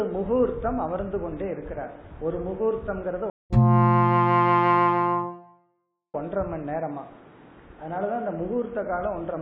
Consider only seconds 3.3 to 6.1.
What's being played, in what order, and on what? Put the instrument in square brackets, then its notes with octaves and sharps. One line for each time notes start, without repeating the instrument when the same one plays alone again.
[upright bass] B2 A3 [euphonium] F3